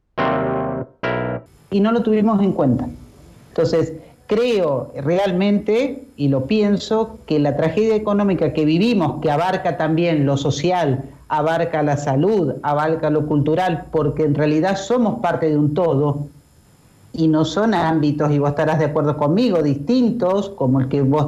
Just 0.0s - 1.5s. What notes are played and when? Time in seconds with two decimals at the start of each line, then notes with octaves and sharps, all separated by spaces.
0.18 D#2 C3 F#3 G3 A#3 C4
1.03 B1 E4 A#4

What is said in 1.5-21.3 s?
y no lo tuvimos en cuenta. Entonces, creo realmente, y lo pienso, que la tragedia económica que vivimos, que abarca también lo social, abarca la salud, abarca lo cultural, porque en realidad somos parte de un todo, y no son ámbitos, y vos estarás de acuerdo conmigo, distintos, como el que vos